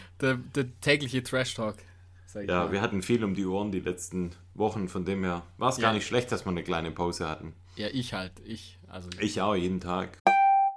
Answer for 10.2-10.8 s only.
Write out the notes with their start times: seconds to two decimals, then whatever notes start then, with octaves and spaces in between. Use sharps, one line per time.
10.27 G5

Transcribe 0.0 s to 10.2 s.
der, der tägliche Trash-Talk. Ja, mal. wir hatten viel um die Ohren die letzten Wochen, von dem her war es Ja. gar nicht schlecht, dass wir eine kleine Pause hatten. ja, ich halt. Ich. Also, Ich auch, jeden Tag.